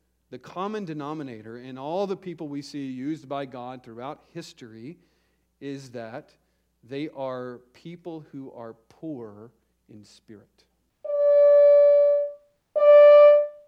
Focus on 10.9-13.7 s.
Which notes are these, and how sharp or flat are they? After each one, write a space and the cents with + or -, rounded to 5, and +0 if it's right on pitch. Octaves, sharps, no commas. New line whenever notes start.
D5 -25
D5 +0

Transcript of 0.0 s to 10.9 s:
the common denominator in all the people we see used by God throughout history is that they are people who are poor in spirit,